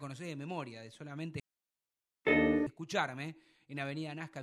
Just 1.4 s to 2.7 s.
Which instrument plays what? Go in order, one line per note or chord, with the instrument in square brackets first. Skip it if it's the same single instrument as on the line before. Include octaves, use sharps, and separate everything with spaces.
[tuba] D#2 [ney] D4 [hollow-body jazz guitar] A4 D#5